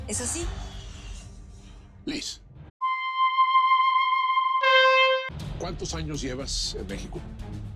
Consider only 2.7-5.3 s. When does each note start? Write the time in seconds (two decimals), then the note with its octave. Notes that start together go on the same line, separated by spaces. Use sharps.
2.82 C6
4.62 C5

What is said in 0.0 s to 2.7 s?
¿Es así? Liz,